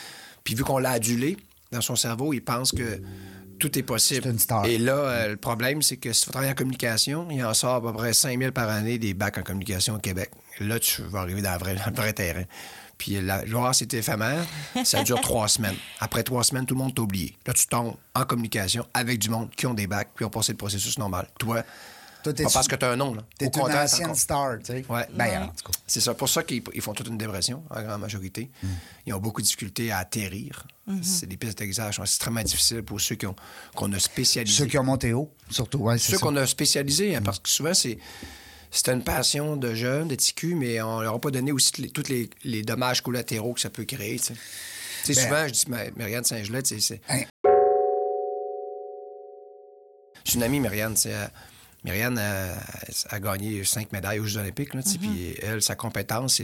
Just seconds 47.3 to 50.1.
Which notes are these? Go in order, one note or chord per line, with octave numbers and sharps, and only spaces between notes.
G4 G#4 B4 C#5 F#5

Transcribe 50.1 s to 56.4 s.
c'est une amie, c'est, euh, Myriane euh, a gagné cinq médailles aux Jeux Olympiques, là, tu sais, puis elle, sa compétence, c'est